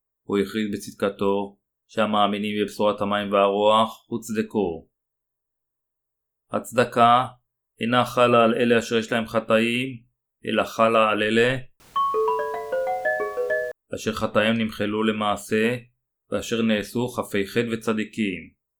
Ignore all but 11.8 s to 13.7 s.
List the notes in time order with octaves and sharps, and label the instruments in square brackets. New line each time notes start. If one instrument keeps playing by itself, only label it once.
[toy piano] C#6
A4
B5
D5
F5
C5
F#5
D#5
G#4
B4
D#5